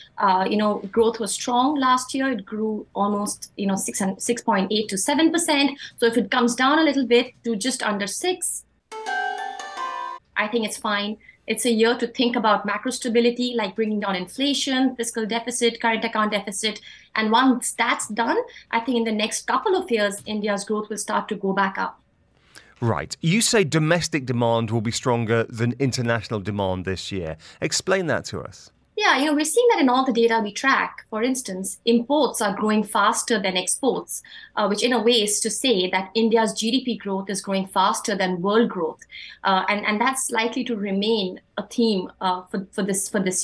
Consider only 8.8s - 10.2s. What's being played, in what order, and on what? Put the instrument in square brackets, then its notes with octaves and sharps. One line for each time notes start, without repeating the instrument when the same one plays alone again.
[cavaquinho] A4
G#4 F#5 G5
A5
D5
F4 C5 B5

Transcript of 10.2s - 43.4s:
I think it's fine. It's a year to think about macro stability, like bringing down inflation, fiscal deficit, current account deficit. And once that's done, I think in the next couple of years, India's growth will start to go back up. Right. You say domestic demand will be stronger than international demand this year. Explain that to us. Yeah, you know, we're seeing that in all the data we track. For instance, imports are growing faster than exports, uh, which in a way is to say that India's GDP growth is growing faster than world growth, uh, and and that's likely to remain a theme uh, for for this for this